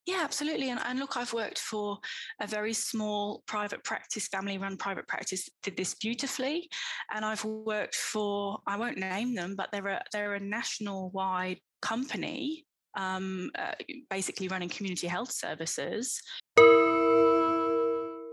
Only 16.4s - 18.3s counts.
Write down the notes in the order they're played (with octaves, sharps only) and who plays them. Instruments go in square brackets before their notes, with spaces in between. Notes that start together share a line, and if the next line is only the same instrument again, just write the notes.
[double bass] E4 [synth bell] A#4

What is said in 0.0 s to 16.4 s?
Yeah, absolutely. And, and look, I've worked for a very small private practice, family run private practice, did this beautifully. And I've worked for, I won't name them, but they're a, they're a national wide company um, uh, basically running community health services